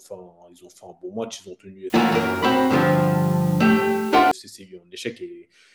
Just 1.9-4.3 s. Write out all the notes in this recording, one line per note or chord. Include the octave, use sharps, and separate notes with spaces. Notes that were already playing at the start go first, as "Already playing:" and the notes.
E3 F#3 A3 A#3 F4
F#2 A#4
C4 F#4 B5
G2 D3 F3
A3 G4
D4 F4 A#4 E5 F#5 C6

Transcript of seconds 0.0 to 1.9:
fait un, ils ont fait un bon match, ils ont tenu